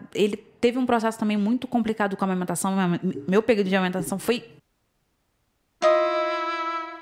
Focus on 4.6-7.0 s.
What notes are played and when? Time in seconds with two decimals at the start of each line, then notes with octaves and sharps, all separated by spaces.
5.82 E4 F4 D#5 D#6